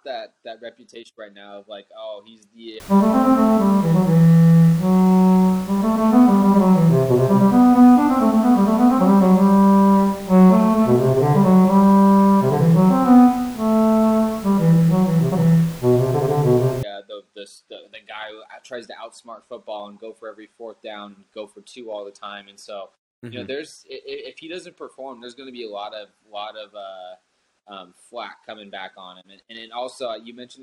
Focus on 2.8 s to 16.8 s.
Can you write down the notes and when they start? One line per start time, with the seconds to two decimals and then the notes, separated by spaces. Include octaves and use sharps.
2.90 G3
3.01 A3
3.13 C4
3.24 C4
3.36 A3
3.59 G3
3.82 E3
3.93 F#3
4.04 E3
4.74 F#3
5.67 G3
5.82 A3
5.97 A3
6.13 B3
6.28 G3
6.44 G3
6.54 G3
6.59 F#3
6.75 E3
6.89 C3
7.10 B2
7.17 C3
7.29 G3
7.39 G3
7.51 B3
7.74 B3
7.97 D4
8.09 C4
8.20 A3
8.32 A3
8.43 B3
8.56 G3
8.66 A3
8.78 B3
8.90 C4
9.00 F#3
9.05 G3
9.20 F#3
9.36 G3
10.28 F#3
10.51 A3
10.75 A3
10.87 B2
10.98 C3
11.15 C3
11.20 D3
11.35 G3
11.43 F#3
11.66 G3
12.42 C3
12.50 D3
12.59 E3
12.74 F#3
12.90 C4
13.05 B3
13.51 A3
14.43 G3
14.59 E3
14.74 E3
14.90 F#3
15.05 E3
15.21 C3
15.31 F#3
15.35 E3
15.81 B2
15.98 C3
16.13 D3
16.20 C3
16.28 D3
16.43 B2
16.59 C3